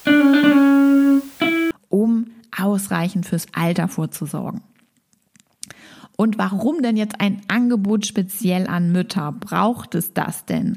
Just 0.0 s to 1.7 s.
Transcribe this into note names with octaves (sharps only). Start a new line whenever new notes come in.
D4
C#4
D4
D4
C#4
E4